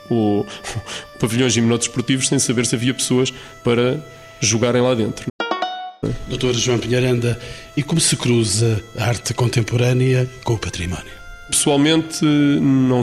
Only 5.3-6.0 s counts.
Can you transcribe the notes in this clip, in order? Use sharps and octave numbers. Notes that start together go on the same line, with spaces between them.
A#4
F#4
F#5